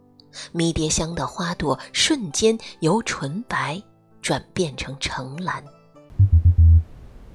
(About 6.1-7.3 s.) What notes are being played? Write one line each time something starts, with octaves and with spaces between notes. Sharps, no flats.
G2
E2
F2
E2